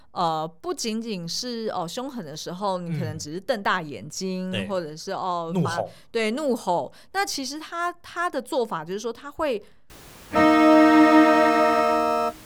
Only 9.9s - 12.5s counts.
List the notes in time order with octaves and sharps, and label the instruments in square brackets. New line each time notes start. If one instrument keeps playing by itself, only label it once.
[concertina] A#3 D#5 E6 [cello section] D#4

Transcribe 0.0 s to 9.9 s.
呃，不仅仅是哦凶狠的时候，你可能只是瞪大眼睛，嗯、或者是哦怒吼，对怒吼。那其实他他的做法就是说，他会